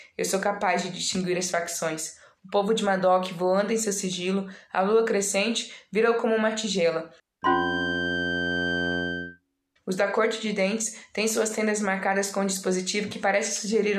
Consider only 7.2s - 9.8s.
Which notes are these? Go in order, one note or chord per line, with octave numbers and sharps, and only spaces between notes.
F2 C#4 F4 C6 G6